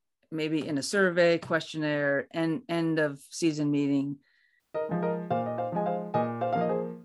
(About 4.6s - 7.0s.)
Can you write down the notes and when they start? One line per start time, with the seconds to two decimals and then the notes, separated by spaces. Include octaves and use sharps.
4.74 A#4 D#5
4.89 F3 G#3
5.02 A#4 D#5
5.30 A#2 C5 F5
5.46 D#5
5.58 C5 F5
5.72 F3 G#3 G#5
5.86 C5 F5
6.14 A#2 D#5 G#5
6.41 C5 F5
6.53 F3 A#3 F5
6.61 D#5
6.69 G#4 C5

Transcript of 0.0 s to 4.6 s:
maybe in a survey questionnaire and end of season meeting